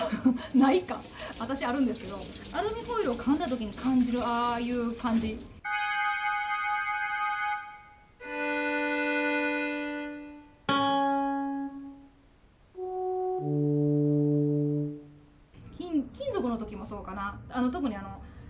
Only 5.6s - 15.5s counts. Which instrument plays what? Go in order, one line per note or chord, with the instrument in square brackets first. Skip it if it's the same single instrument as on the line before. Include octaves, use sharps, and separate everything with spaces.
[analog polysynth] G#5 D#6 F#6 G6 C7 C#7
[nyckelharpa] D4 B4
[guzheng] C#4
[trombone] F#4
D3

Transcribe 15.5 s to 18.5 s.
金金属の時もそうかな。あの特にあの